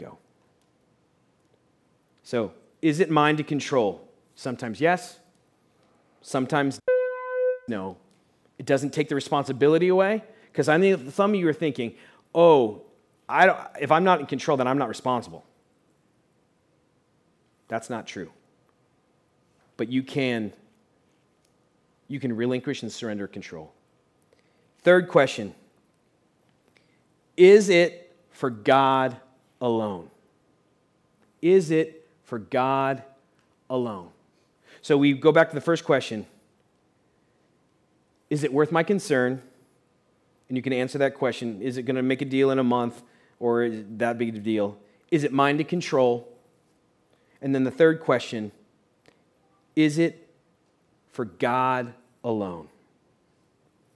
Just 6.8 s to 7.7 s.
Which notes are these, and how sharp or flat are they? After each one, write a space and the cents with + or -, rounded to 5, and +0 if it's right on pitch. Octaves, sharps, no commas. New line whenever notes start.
B4 +40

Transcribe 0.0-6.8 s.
go. So, is it mine to control? Sometimes yes, sometimes